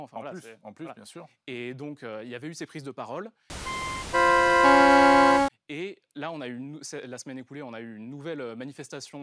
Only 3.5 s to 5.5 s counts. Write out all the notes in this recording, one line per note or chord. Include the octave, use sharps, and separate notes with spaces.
C6
F4 C5 B5
C#4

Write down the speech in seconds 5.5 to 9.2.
Et là, on a eu une- la semaine écoulée, on a eu une nouvelle manifestation